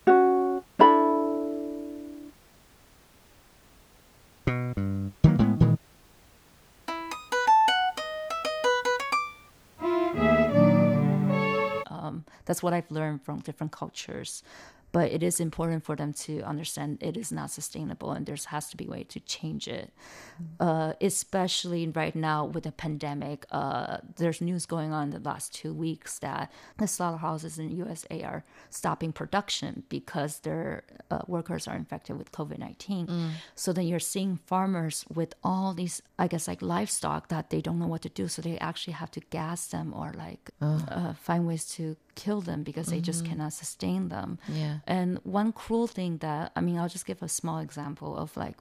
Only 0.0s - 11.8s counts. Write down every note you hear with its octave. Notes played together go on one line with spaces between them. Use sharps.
C#4 F#4
D4 E4 A4 B5
B2
G2
D#3 E3 F#3 A#3
A2 G#3 A#3 B3
A#2 D#3 E3 G#3
E4
D#6
B4
A5
F#5
D#5
E5
D#5
B4
B4
C#5
D6
E4 F4
D#2 A3 B3 G#4 E5
A#2 D#3 F#3 D4 D5
D3 G3
A4 C#5